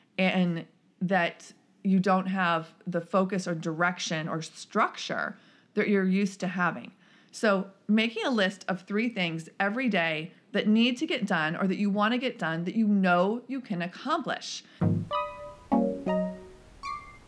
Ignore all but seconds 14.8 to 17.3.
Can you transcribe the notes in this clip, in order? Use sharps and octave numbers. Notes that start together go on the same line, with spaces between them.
G#2 B2 D#3 F3
D5 B5 D#6
F3 G3 A#3 C#4
F#3 D#5 A#5
C#6 D6 C7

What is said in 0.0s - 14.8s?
and that you don't have the focus or direction or structure that you're used to having. So, making a list of three things every day that need to get done or that you want to get done that you know you can accomplish.